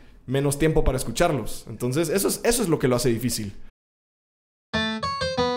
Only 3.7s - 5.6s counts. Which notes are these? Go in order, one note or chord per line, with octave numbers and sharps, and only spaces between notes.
A3
C#5
C5
B3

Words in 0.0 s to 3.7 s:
menos tiempo para escucharlos. Entonces eso es, eso es lo que lo hace difícil.